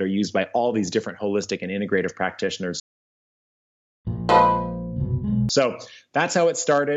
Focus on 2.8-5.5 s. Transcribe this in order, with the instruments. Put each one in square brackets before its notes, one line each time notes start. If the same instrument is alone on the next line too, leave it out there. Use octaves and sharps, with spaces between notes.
[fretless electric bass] A#1 A#2
[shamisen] F3 G#3 B4
[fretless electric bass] F#1 C2 B2
B1 G#3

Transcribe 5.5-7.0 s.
So that's how it started.